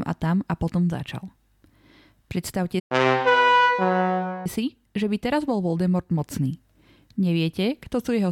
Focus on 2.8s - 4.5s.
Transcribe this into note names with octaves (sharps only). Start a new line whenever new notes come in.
C3
B4
F#3